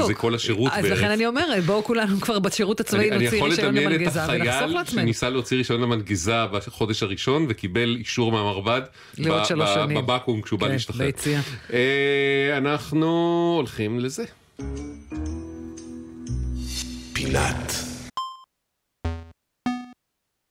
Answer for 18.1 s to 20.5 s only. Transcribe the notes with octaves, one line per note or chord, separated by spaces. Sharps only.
C6
E2
B3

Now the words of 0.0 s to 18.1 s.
כי זה כל השירות אז בערך. לכן אני אומרת, בואו כולנו כבר בשירות הצבאי אני, אני נוציא יכול רישיון לדמיין את למלגזה ונחסוך החייל לעצמנו. שניסה להוציא רישיון למלגזה בחודש הראשון וקיבל אישור מהמרב"ד לעוד ב- שלוש שנים. בבקו"ם כשהוא בא כן, להשתחרר. ביציאה. אה, אנחנו הולכים לזה. פינת